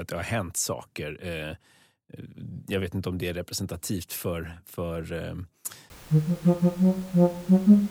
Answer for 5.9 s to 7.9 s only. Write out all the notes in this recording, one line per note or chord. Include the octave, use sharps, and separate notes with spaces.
D#3
F3
F3
F3
F#3
F3
F#3
G#3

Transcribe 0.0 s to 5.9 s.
att det har hänt saker. Eh, eh, jag vet inte om det är representativt för, för